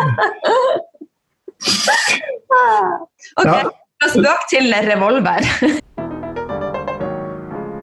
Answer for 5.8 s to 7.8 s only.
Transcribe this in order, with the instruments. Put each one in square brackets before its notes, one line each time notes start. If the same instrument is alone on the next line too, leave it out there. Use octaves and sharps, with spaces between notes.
[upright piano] E1 E2 B2 E4
D#4
E4
A#4
E1 D#2 D3 G3 A#3 D5
D5
C5
C5
A#1 G#2 D#3 F#3 C#5
D2 C#3 F3 G#3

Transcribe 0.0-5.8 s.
Ok, ja. fra spøk til revolver.